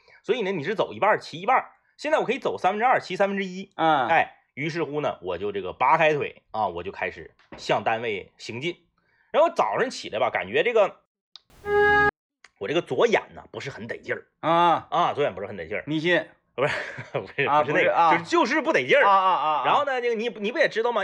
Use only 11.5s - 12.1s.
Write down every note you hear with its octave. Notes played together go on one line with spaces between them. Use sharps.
D#2 C#3 G#4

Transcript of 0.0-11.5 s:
所以呢你是走一半骑一半，现在我可以走三分之二，骑三分之一，嗯，哎，于是乎呢，我就这个拔开腿啊，我就开始向单位行进。然后早上起来吧，感觉这个